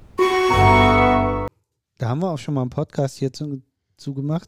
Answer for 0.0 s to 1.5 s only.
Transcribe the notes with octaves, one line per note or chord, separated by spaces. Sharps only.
F#4 C#6
G1 B3 E5 A#5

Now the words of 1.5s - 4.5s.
da haben wir auch schon mal einen Podcast hier zu, zu gemacht.